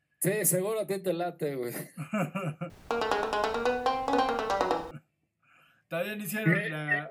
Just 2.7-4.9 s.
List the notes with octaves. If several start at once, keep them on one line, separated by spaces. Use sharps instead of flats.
A#3
A3
G#3
A3
G#3
A3
A#3
B3
C4
C#4
B3
C4
A#3
A3
G3
F#3
E3